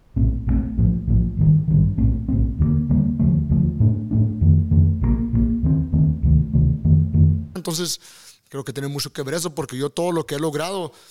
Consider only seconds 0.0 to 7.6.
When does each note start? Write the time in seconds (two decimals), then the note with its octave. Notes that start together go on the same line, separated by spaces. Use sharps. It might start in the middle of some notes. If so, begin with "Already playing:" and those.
0.16 A#1 A2 A3 C4
0.47 A#1 A2 A3 C4
0.77 A#1 A2 F3
1.08 A#1 A2 F3
1.37 A1 G2 D#3
1.68 A1 G2 D#3
1.98 A#1 A2 A3 C4
2.28 A#1 A2 A3 C4
2.59 D#2 D3 G3 A#3
2.89 D#2 D3 G3 A#3
3.19 D#2 D3 F3 A3
3.50 D#2 D3 F3 A3
3.80 A2 A3 D4
4.11 A2 A3 D4
4.41 F2 D#3 A3
4.71 F2 D#3 A3
5.01 A#1 A#2 F3 A#3
5.33 A#1 A#2 F3 A#3
5.63 D#2 D#3 A3 C4
5.92 D#2 D#3 A3 C4
6.23 D2 C3 D#3 A3
6.54 D2 C3 D#3 A3
6.84 F2 D#3 A3
7.14 F2 D#3 A3